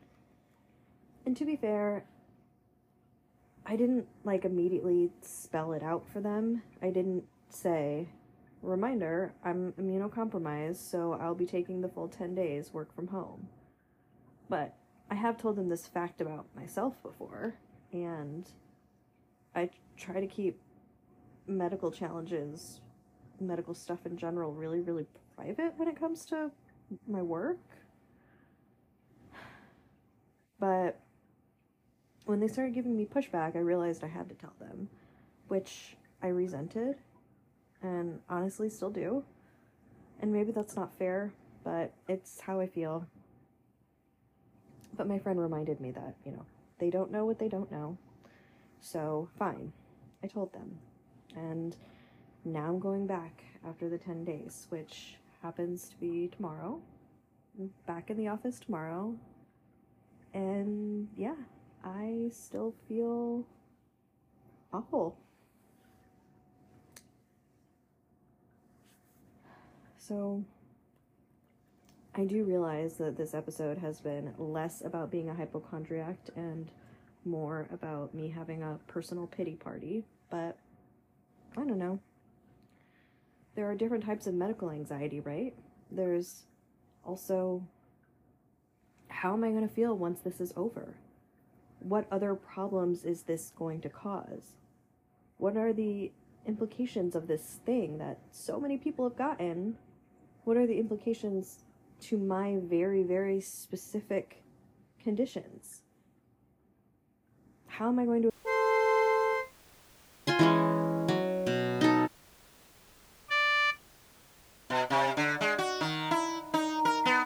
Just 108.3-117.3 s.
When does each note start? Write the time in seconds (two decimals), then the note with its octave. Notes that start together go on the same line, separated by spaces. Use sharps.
108.47 A4 C5 C6
110.27 F4 G#5 C6
110.39 E3 G#3 C#4
111.08 F#3
111.47 B2
111.81 D#4 A4
113.30 D5
114.70 B2
114.90 C3
115.17 D3
115.41 G#3
115.58 F#4
115.81 D#3
116.11 E4
116.54 D#4
116.85 A#4
117.05 B3